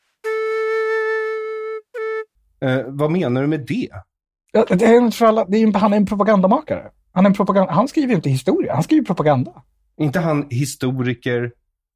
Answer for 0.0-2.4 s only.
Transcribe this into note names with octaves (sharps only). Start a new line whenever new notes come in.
A4
B4
A4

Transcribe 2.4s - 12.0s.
Eh, vad menar du med det? Ja, det är en det är, en- han är en propagandamakare. Han, är en propaganda, han skriver inte historia, han skriver propaganda. Inte han historiker